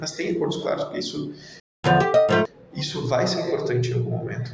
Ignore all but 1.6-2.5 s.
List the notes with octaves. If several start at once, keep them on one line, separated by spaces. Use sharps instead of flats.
E2 D3 F3
G4
D#5
G#2 F3 A3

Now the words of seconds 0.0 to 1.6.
mas tenha acordos claros, porque isso,